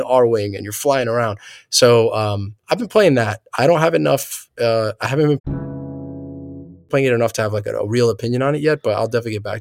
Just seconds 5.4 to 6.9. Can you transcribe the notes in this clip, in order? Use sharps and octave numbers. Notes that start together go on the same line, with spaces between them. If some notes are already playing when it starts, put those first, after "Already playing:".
F2 C#3 E3 G#3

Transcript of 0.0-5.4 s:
the Arwing, and you're flying around. So um, I've been playing that. I don't have enough. Uh, I haven't been